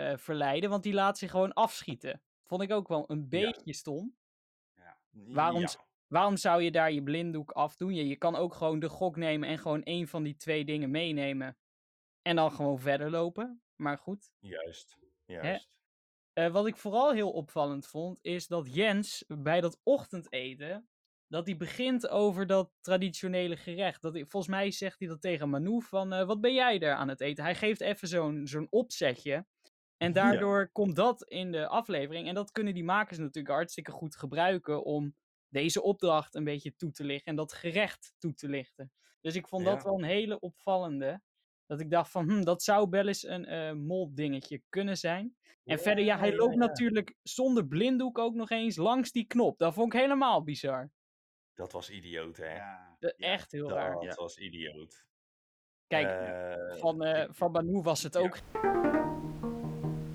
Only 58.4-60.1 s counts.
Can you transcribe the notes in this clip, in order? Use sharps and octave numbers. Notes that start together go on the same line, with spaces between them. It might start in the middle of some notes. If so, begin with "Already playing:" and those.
A4
A#3 G4
F4
A#3 D4
D#4
D#3
D#3
A#3
D#3
D#3